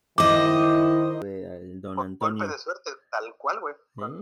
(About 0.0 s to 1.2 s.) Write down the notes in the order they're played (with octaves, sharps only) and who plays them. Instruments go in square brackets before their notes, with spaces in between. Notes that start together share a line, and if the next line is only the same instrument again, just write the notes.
[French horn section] D#3 E4 [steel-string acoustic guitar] C5 D#5 [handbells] D6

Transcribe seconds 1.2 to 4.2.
de don Antonio. Golpe de suerte, tal cual, güey.